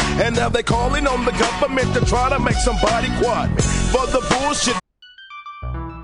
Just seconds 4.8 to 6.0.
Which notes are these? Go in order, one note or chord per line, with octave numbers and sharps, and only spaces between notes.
F#6
G6
D6
D6
B1
E3
E6